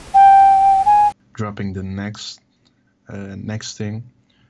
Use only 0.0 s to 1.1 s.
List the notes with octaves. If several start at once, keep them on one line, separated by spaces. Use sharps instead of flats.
G5
G#5